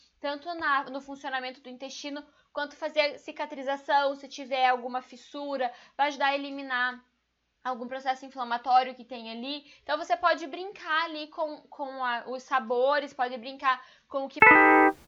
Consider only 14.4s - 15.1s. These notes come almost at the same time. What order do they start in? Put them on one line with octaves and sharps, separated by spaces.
A4 B4 D#4 G4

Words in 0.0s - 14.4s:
tanto na, no funcionamento do intestino quanto fazer cicatrização, se tiver alguma fissura, vai ajudar a eliminar algum processo inflamatório que tem ali. Então você pode brincar ali com, com a, os sabores, pode brincar com o que